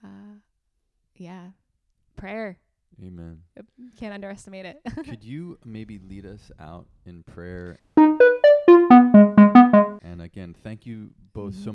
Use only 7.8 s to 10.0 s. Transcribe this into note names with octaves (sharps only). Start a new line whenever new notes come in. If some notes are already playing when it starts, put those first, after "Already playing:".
D#4
B4
D5
F4
B3
G#3
G#3
B3
G#3